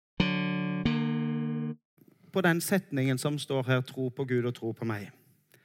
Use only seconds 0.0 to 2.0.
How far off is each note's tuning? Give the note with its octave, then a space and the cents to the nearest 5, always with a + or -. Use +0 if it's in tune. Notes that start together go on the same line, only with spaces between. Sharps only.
D3 +0 F#3 -15
D3 +45 A#3 +0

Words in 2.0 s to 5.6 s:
på den setningen som står her 'tro på Gud og tro på meg'.